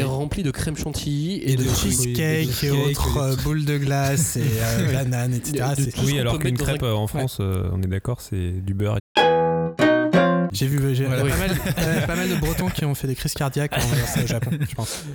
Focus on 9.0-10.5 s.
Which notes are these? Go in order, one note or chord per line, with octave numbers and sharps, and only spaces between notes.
E2 B4 G#5
B2 D#4
F3 C4 C#5 F5